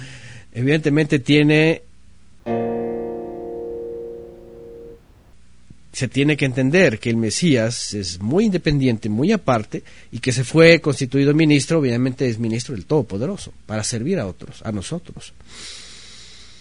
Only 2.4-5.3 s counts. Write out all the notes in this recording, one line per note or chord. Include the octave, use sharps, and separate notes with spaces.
A#2 D#3 F3 F#3 A#3